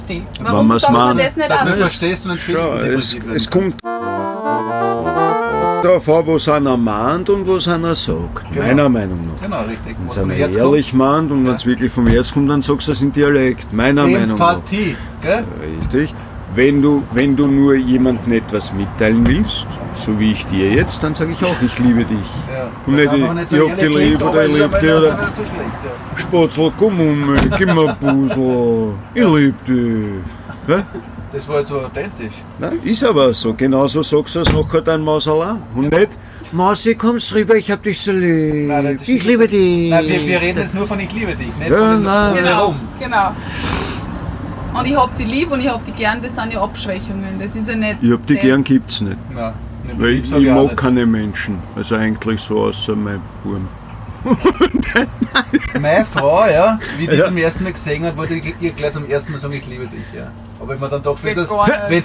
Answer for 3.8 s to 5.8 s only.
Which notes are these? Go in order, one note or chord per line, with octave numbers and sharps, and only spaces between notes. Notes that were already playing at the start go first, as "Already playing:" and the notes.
A#3 F4
G2 F4
G3 E4
A3
A#2 D4
E4
A#2 F4
A#3 G4
E2
F4
E3 G4
A#3 A4
D2 A#4
A4
F3